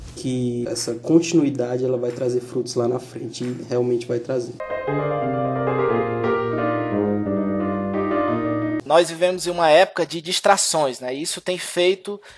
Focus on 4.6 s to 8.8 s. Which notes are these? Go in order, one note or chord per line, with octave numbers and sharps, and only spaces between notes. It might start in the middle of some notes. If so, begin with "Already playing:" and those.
Already playing: C5 D#5
C5 D#5
D3 G#4 C5
A#4 D5
D5 F5
C3 D5 F5
D5 F5
C5 D#5
A#4 D5
G#4 C5
G4 A#4
A#2 F4 G#4
A#2 G4 A#4
D#4
D4 F4
G#2 D#4
G2 D4
D#4
D4
D4 F4
D#4 G4
D4 F4
A#2 D#4
D4
D#4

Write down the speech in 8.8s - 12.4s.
Nós vivemos em uma época de distrações, né? Isso tem feito